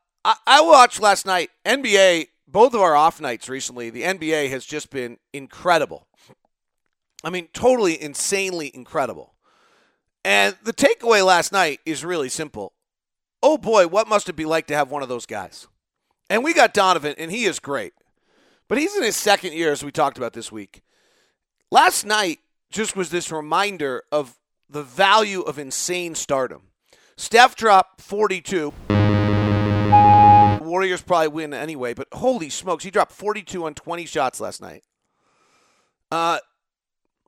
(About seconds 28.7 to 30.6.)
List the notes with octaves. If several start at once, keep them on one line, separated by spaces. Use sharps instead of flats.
G#2
G#5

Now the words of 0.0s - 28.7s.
I, I watched last night NBA, both of our off nights recently. The NBA has just been incredible. I mean, totally insanely incredible. And the takeaway last night is really simple. Oh boy, what must it be like to have one of those guys? And we got Donovan, and he is great. But he's in his second year, as we talked about this week. Last night just was this reminder of the value of insane stardom. Steph dropped 42.